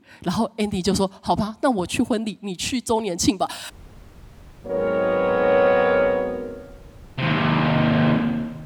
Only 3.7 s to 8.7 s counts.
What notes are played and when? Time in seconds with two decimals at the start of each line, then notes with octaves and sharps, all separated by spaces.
4.66 G#2 F#3 B3 C4 A#4 C#5
7.18 D#2 C3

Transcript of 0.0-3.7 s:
然后 Andy 就说：“好吧，那我去婚礼，你去周年庆吧。”